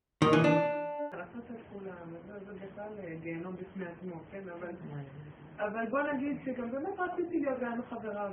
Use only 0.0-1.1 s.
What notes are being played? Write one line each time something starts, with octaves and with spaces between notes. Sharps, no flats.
D#3
E3
D4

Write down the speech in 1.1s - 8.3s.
לרצות את כולם, וזה זה בכלל אה, גיהנום בפני עצמו, כן? אבל, אבל בוא נגיד שגם באמת רציתי להיות גם עם החברה